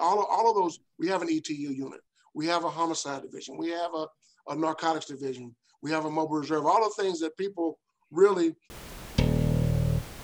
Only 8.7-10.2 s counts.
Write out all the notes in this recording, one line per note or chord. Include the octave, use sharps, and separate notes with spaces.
D#1